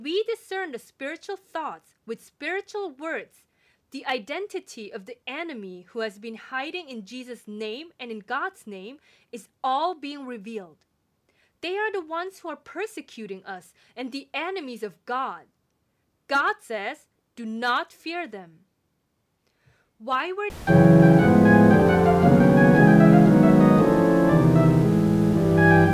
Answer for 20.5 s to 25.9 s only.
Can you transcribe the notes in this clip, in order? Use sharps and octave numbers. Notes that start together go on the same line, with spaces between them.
F#2 C#3 E3 G5
G5
A2 F3 G#3 B3 F#5
G#5
F2 D3 G3 G5
F#5
F5
D#2 C#3 F#3 B3 F5
G5
G#5
C#3 E3 G#3 G#5
G5
E5
F5
G#2 D#3 F#3 B3
E5
D#5
D3 F3 A3 C#4 E4
E2 C3 D#3 D5
E5
A2 E3 G#3
G2 E3 G3
G#5
G5